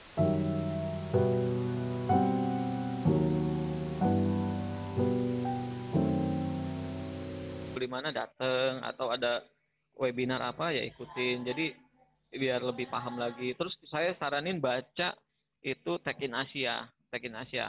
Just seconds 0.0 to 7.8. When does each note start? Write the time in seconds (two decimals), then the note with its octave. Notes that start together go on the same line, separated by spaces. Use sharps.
0.17 F#2 D#3 G3 E5
1.13 B2 G3 B3
2.09 B2 G3 C4 F#5
3.05 D#2 D#3 F#3
4.01 G2 E3 B3 F#5
4.97 B2 G3 B3
5.45 G5
5.93 F#2 D#3 A3 C4